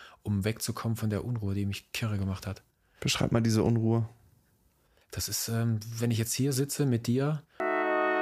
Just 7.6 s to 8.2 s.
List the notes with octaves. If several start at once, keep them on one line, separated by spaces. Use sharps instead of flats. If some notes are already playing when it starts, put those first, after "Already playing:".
Already playing: A3 D#4 F#4 E5
D#5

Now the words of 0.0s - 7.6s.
um wegzukommen von der Unruhe, die mich kirre gemacht hat. Beschreib mal diese Unruhe. Das ist, ähm, wenn ich jetzt hier sitze mit dir,